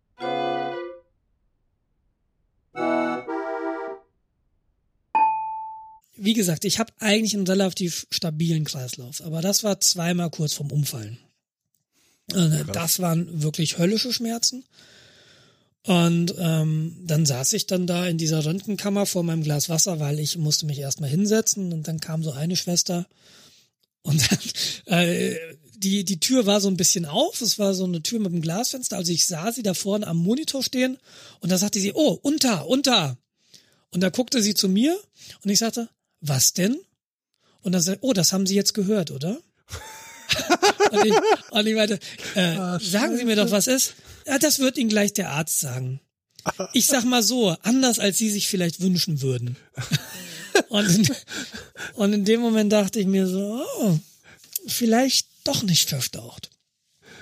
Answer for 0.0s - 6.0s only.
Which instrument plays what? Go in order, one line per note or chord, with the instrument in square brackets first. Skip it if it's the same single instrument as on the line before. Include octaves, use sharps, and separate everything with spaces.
[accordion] C#3 B3 [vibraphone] F4 C5 D6 [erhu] B4
[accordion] B2 E3 F#5 E6
E4 G4 A#4
[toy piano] A5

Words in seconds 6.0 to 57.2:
Wie gesagt, ich habe eigentlich einen relativ stabilen Kreislauf, aber das war zweimal kurz vorm Umfallen. Äh, Das waren wirklich höllische Schmerzen. Und ähm, dann saß ich dann da in dieser Röntgenkammer vor meinem Glas Wasser, weil ich musste mich erstmal hinsetzen und dann kam so eine Schwester und dann, äh, die, die Tür war so ein bisschen auf, es war so eine Tür mit einem Glasfenster, also ich sah sie da vorne am Monitor stehen und da sagte sie, oh, unter, unter. Und da guckte sie zu mir und ich sagte, was denn? Und dann sagte, oh, das haben Sie jetzt gehört, oder? und, ich, und ich meinte, äh, sagen Sie mir doch, was ist? Ja, das wird Ihnen gleich der Arzt sagen. Ich sag mal so, anders als Sie sich vielleicht wünschen würden. und, in, und in dem Moment dachte ich mir so, oh, vielleicht doch nicht verstaucht.